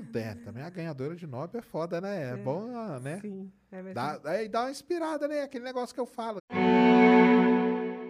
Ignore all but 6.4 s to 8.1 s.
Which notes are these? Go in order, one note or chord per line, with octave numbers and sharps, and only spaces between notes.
F#3 A3 B3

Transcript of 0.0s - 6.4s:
É, também a ganhadora de Nobel é foda, né? É, bom, ah, né? Sim. É, mas Dá, aí dá uma inspirada, né? Aquele negócio que eu falo.